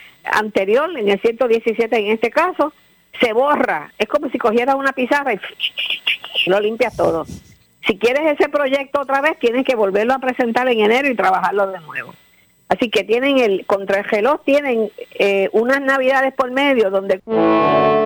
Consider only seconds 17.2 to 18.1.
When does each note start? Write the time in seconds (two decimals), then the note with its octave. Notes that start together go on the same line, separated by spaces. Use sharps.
17.30 A2 E3 A3
17.60 F#2 D3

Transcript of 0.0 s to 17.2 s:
anterior, en el 117 en este caso, se borra. Es como si cogiera una pizarra y lo limpias todo. Si quieres ese proyecto otra vez, tienes que volverlo a presentar en enero y trabajarlo de nuevo. Así que tienen el, contra el reloj tienen eh, unas navidades por medio donde el